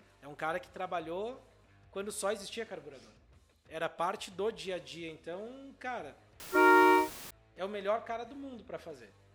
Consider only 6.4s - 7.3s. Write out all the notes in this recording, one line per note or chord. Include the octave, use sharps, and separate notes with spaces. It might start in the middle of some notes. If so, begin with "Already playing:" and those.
D#4 F#4 A#4